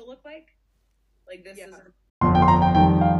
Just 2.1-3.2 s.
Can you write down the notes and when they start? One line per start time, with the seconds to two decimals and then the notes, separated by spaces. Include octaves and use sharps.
2.21 G1 F2 F3 C6
2.35 G5
2.42 C6
2.48 A#5
2.62 G5
2.75 F2 D#3 G3 G5
3.01 F5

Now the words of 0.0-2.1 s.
to look like like this Yeah. is a